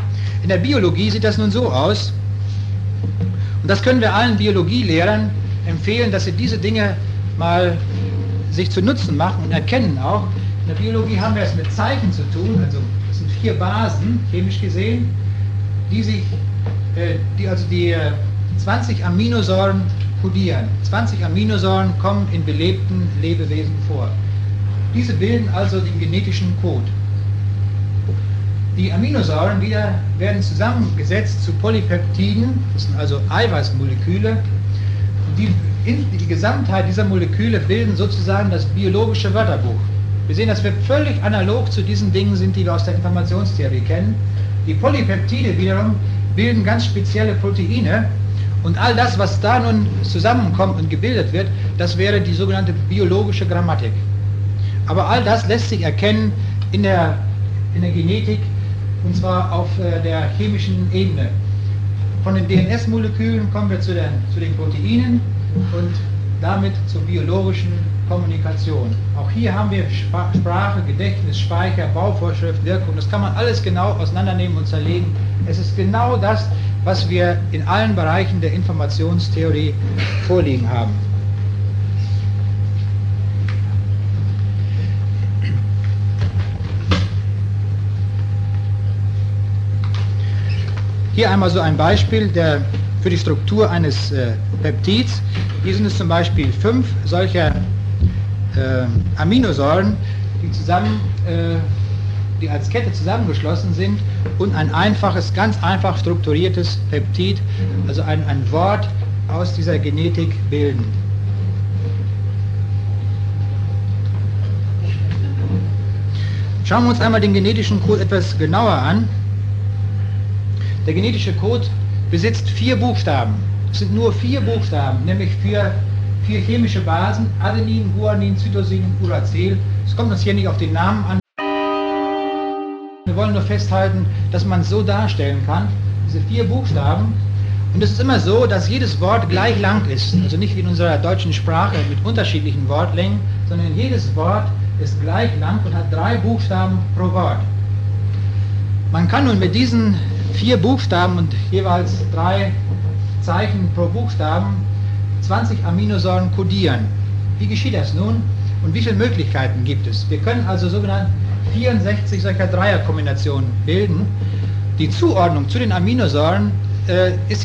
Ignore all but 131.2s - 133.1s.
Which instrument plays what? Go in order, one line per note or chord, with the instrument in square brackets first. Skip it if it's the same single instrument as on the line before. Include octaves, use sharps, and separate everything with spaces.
[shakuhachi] D4 [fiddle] G4 [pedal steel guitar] D#5 B5